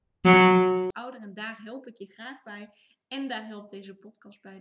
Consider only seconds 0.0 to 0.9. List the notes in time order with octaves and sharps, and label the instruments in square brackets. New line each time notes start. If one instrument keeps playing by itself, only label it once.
[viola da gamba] F#3